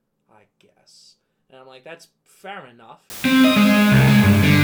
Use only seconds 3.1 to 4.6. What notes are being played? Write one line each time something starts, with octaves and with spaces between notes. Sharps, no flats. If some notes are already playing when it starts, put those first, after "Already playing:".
C4
D#5
G#3
C2
G#3
G2
D3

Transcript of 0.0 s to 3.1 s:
I guess. And I'm like, that's fair enough.